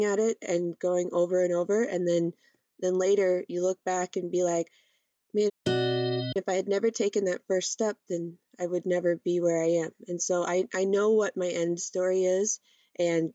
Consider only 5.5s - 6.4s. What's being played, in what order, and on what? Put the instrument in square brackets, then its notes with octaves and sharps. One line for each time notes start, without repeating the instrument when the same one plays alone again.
[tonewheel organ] B2 C4 D#5 [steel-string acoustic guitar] F#4 D5